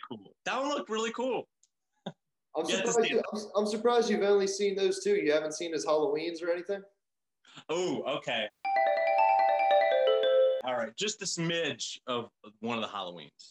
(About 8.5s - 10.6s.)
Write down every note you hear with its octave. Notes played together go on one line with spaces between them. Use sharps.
G5
E5
D5
E5
G5
A5
G5
E5
D5
G5
D5
E5
C5
A4
C5